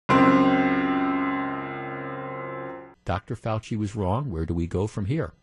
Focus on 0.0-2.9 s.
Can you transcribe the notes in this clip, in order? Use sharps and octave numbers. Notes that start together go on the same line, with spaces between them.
C#2 F#2 C4 C6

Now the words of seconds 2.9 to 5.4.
Dr fauci was wrong. Where do we go from here?